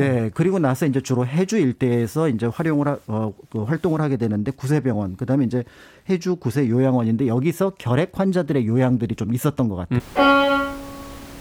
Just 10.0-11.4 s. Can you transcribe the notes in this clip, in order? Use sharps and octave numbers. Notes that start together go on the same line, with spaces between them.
C#4